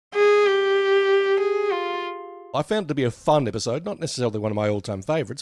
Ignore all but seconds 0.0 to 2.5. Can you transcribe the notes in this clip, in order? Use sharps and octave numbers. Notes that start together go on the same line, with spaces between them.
G#4
G4
G#4
F4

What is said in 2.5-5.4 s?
I found it to be a fun episode, not necessarily one of my all-time favourites,